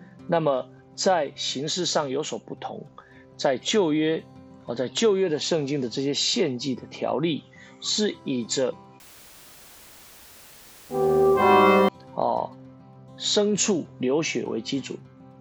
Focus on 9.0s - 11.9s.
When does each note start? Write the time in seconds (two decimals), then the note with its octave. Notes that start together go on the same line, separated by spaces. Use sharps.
10.90 D#2 B3 G4
11.36 G#2 G3 D#4 F#4 C5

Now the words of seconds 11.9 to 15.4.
啊牲畜流血为基础，